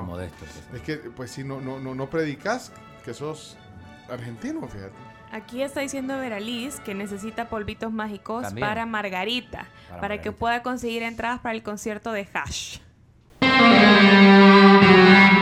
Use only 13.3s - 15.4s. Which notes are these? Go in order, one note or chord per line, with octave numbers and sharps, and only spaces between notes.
C4
A#3
G3
G#3
G3
F#3
G3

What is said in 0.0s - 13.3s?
no. modesto, hay que ser- Es que, pues, si no, no, no, no predicas que sos argentino, fíjate. Aquí está diciendo Veraliz que necesita polvitos mágicos También. para Margarita, Para para, que Margarita. pueda conseguir entradas para el concierto de Hash.